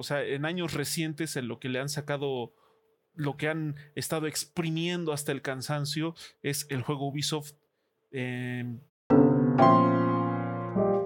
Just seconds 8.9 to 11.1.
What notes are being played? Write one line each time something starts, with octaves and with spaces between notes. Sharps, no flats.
G1 C3 B3 C#4 D4 A4
A#2 F3 C#4 E5 G5 C6
G3 G4 D#5